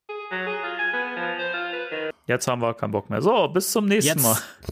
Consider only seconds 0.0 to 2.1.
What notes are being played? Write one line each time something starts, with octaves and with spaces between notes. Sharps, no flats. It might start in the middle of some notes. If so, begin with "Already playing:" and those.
G#4
F#3
G#4
F4
G#5
B3
F3
C5
F4
B4
D#3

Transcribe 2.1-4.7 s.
Jetzt haben wir keinen Bock mehr. So, bis zum nächsten Jetzt, Mal.